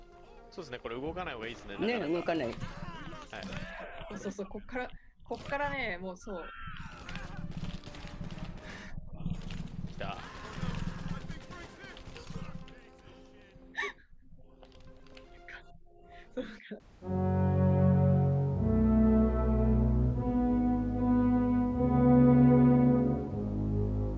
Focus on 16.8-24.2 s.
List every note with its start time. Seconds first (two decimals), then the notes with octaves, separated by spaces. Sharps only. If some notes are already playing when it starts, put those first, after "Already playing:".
17.02 F#1 F#2 C#3 F#3
18.59 B1 B2 A3
20.16 G#1 G#2 B3
20.95 B3
21.74 D2 C#3 B3
23.32 G#1 G#2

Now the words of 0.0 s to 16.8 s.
そうですね、これ動かない方がいいですね。ね動かない。はい。そうそうこっからこっからねもうそう。来た。そうだか。